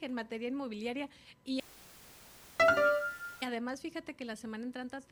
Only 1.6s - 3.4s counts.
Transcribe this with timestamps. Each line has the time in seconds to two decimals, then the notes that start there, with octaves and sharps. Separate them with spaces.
2.60 E5
2.68 F6
2.77 D5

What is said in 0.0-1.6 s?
en materia inmobiliaria y